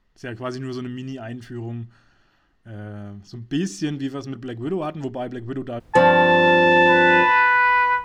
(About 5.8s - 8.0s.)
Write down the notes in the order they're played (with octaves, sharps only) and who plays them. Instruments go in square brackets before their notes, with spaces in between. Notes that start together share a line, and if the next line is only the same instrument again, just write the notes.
[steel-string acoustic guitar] G2 F3 C4 [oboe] A5
[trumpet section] B4